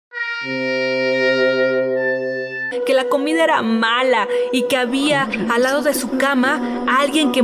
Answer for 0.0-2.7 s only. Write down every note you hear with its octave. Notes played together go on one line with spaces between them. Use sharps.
A#4
C3
A5